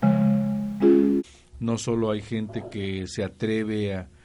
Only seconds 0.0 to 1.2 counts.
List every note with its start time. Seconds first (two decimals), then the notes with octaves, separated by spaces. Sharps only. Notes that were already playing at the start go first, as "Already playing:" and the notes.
0.02 C#3 F3 G#3
0.80 G#3 C#4 F4 G#4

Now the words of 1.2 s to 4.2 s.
no solo hay gente que se atreve